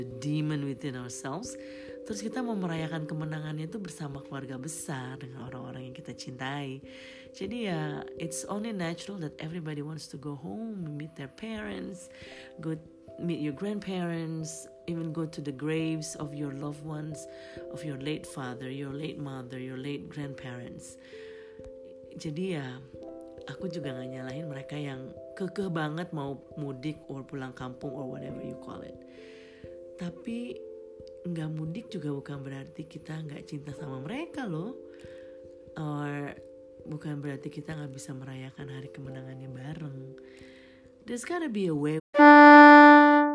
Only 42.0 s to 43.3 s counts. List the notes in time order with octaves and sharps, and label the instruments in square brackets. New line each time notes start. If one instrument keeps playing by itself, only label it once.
[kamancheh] D4